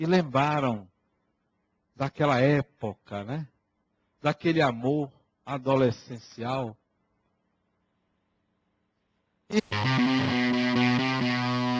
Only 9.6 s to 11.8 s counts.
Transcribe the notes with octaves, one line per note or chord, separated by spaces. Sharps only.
G#2
C3
B2
C3
G#2
B2
B2
B2
C3
B2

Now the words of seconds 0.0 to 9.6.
lembraram daquela época, né? Daquele amor adolescencial. E